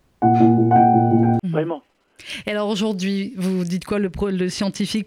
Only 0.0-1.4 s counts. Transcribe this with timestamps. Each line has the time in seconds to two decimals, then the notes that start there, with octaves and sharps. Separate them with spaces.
0.22 A#2 F#5
0.40 A#2
0.58 A#2
0.71 F#5
0.76 A#2 G5
0.94 A#2
1.11 A#2
1.23 G5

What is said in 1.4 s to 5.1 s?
Mhm. vraiment. Et alors aujourd'hui, vous dites quoi le, le scientifique